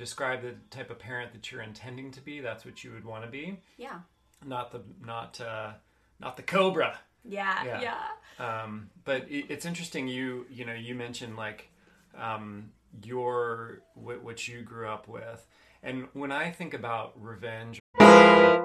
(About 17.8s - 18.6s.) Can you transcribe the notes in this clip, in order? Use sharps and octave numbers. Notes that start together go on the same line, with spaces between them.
F3 G#3 E4 A#4 B4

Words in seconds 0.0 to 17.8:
describe the type of parent that you're intending to be, that's what you would want to be Yeah. not the not uh, not the cobra. Yeah. Yeah. Yeah. Um, but it, it's interesting. You you know you mentioned like um, your what, what you grew up with, and when I think about revenge